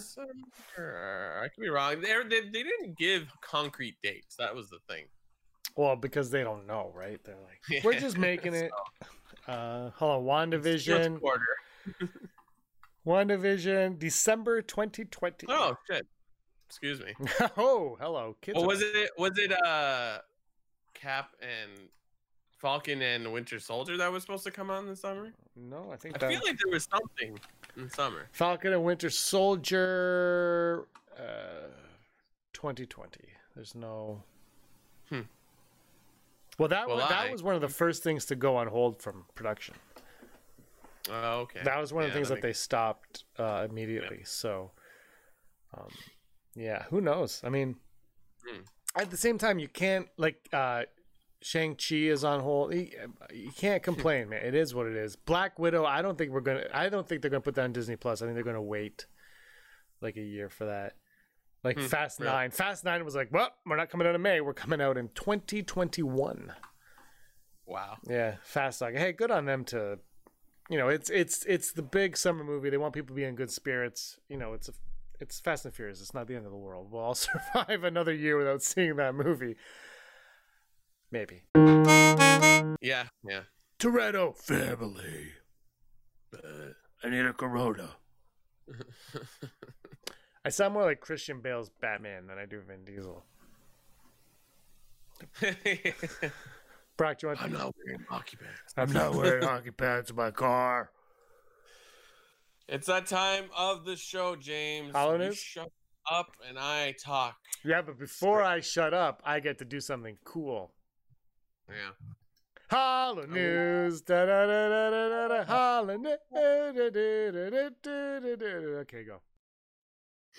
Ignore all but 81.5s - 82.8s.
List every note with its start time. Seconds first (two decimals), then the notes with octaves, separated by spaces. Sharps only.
81.55 D#3
81.87 D#4
82.19 C#4
82.41 D#4